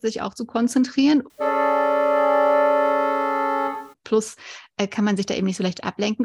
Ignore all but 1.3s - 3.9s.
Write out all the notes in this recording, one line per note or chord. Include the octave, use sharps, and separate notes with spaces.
C#4 G#4 A4 D5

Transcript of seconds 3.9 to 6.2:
Plus äh, kann man sich da eben nicht so leicht ablenken.